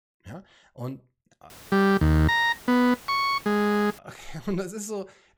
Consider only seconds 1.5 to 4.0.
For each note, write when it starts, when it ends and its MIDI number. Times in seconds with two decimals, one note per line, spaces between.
1.72 1.97 55
2.01 2.27 39
2.29 2.52 82
2.68 2.94 59
3.08 3.38 85
3.46 3.90 56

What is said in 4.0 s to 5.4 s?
Und das ist so,